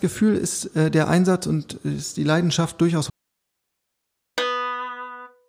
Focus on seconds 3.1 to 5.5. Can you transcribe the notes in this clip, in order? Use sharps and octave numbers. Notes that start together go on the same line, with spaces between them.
B3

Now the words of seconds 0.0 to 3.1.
Gefühl, ist äh, der Einsatz und ist die Leidenschaft durchaus